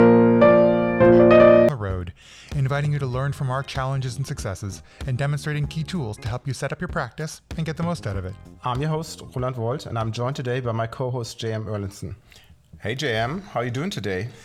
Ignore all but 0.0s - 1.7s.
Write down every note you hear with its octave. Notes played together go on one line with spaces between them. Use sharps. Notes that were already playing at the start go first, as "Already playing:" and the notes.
Already playing: A#2 F3 A#4
A#2 F3 D5
A#2 F3 C5
D5
D#5
D5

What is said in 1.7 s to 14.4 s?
the road, inviting you to learn from our challenges and successes, and demonstrating key tools to help you set up your practice and get the most out of it. I'm your host, Roland Woldt, and I'm joined today by my co-host, JM Erlendson. Hey, JM, how are you doing today?